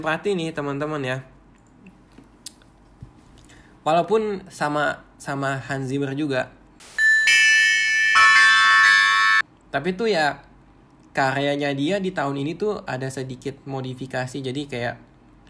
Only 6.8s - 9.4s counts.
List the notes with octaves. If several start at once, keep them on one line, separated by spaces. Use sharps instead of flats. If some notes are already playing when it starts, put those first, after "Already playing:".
A6
A#6 C#7 D7 E7 F#7 G7
C#6 E6 F#6 A6 D7
C#6 G6 A6 A#6 C7
G#6 B6 C#7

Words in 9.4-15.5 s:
tapi tuh ya karyanya dia di tahun ini tuh ada sedikit modifikasi. Jadi kayak